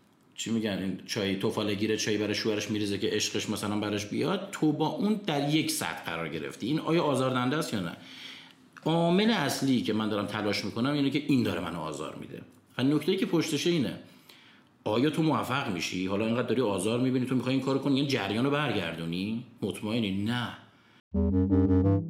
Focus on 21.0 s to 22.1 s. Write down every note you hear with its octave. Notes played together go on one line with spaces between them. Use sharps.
E2 G3
F#2
F#2 D4 G4
F#2
G2 E3